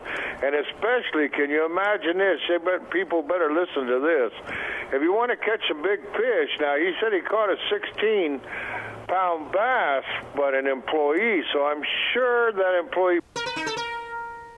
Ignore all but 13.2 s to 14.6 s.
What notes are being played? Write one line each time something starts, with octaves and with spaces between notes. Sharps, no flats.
A#4
B4
D#4
A4
A#4